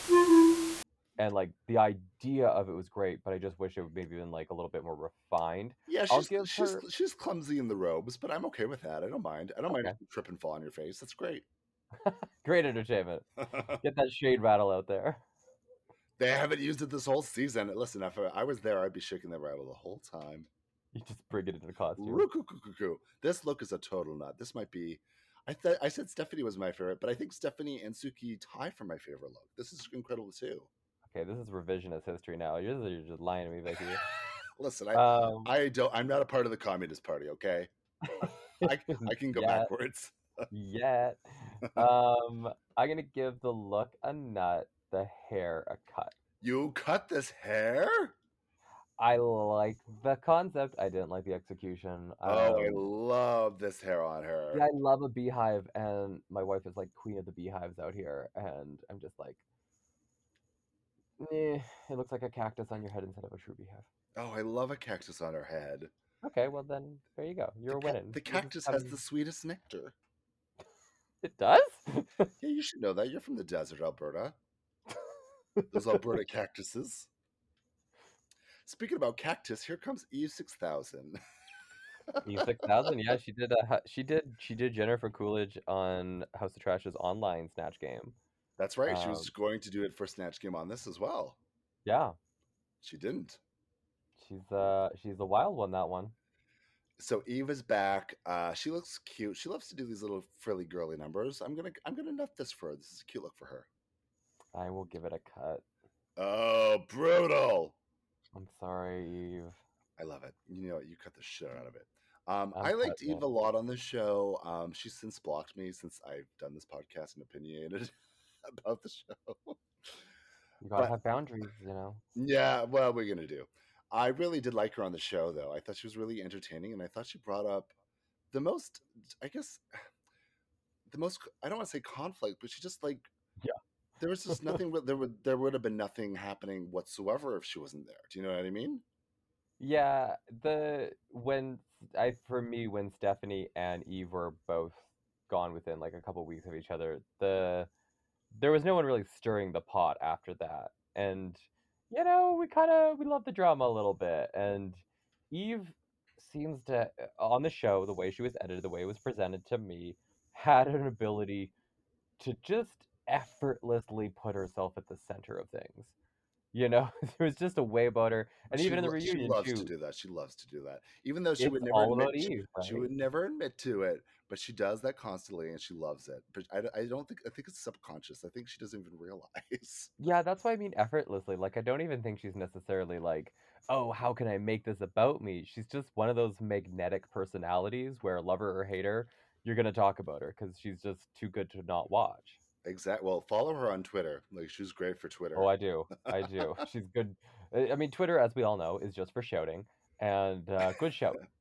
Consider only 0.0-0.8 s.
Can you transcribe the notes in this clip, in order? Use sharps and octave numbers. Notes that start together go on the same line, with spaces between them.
F4
E4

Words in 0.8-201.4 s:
And like the idea of it was great, but I just wish it would maybe been like a little bit more refined. Yeah, she's she's her- she's clumsy in the robes, but I'm okay with that. I don't mind. I don't mind Okay. if you trip and fall on your face. That's great. Great entertainment. Get that shade rattle out there. they haven't used it this whole season. Listen, if I was there, I'd be shaking that rattle the whole time. You just bring it into the costume. This look is a total nut. This might be. I thought I said Stephanie was my favorite, but I think Stephanie and Suki tie for my favorite look. This is incredible too. Okay, this is revisionist history now. You're, you're just lying to me, Vicky. Listen, I, Um, I don't. I'm not a part of the Communist Party. Okay, I, I can go Yeah. backwards. yet. Um, I'm gonna give the look a nut, the hair a cut. You cut this hair? I like the concept. I didn't like the execution. Oh, I Um, love this hair on her. yeah, I love a beehive, and my wife is like queen of the beehives out here, and I'm just like, eh, it looks like a cactus on your head instead of a true beehive. Oh, I love a cactus on her head. Okay, well then there you go. You're the, winning. the cactus has the sweetest nectar. It does. Yeah, you should know that. You're from the desert, Alberta. Those Alberta cactuses. Speaking about cactus, here comes Eve six thousand. E six thousand. Yeah, she did. A, she did. She did Jennifer Coolidge on House of Trash's online snatch game. That's right. She was Um, going to do it for Snatch Game on this as well. Yeah, She didn't. she's uh she's a wild one. That one. So Eve is back. Uh, she looks cute. She loves to do these little frilly girly numbers. I'm gonna I'm gonna nut this for her. This is a cute look for her. I will give it a cut. Oh, brutal! I'm sorry, Eve. I love it. You know, you cut the shit out of it. Um, I'm liked Eve a lot on the show. Um, she's since blocked me since I've done this podcast and opinionated about the show. You gotta But- have boundaries, you know. Yeah, well, we're gonna do. I really did like her on the show, though. I thought she was really entertaining, and I thought she brought up the most, I guess, the most. I don't want to say conflict, but she just like, Yeah. there was just nothing. there would there would have been nothing happening whatsoever if she wasn't there. Do you know what I mean? Yeah, the when I for me when Stephanie and Eve were both gone within like a couple weeks of each other, the there was no one really stirring the pot after that. And you know, we kind of we love the drama a little bit and Eve seems to on the show, the way she was edited, the way it was presented to me, had an ability to just effortlessly put herself at the center of things. You know, there was just a way about her, and She even in the lo- she reunion loves to do that. She loves to do that, even though she would never admit. she- Eve, She would never admit to it, but she does that constantly, and she loves it. But I, I don't think I think it's subconscious. I think she doesn't even realize. Yeah, that's why I mean effortlessly. Like, I don't even think she's necessarily like, oh, how can I make this about me? She's just one of those magnetic personalities where, lover or hater, you're going to talk about her because she's just too good to not watch. Exactly. Well, follow her on Twitter. Like she's great for Twitter. Oh, I do. I do. she's good. I mean, Twitter, as we all know, is just for shouting and uh, good shouting.